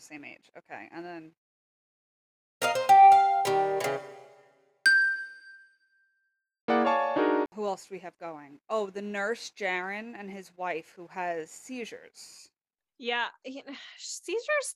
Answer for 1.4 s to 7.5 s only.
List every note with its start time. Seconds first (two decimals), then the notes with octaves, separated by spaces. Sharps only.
2.62 A#4 D#5 F5
2.75 C5
2.89 G4
3.12 F5
3.45 D#3 G3
3.80 C#3 E3
4.86 G6
6.68 A#3 E4 G#4 D5 F#5
6.85 C#5 D5 F5 G#5 A5 C#6
7.16 D4 D#4 F#4 G#4 A#4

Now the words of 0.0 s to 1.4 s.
same age. Okay, and then